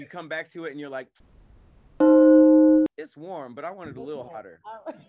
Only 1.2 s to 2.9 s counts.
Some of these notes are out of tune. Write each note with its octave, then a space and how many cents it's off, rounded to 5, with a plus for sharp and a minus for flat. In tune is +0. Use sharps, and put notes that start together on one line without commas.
D#4 +0 C5 +5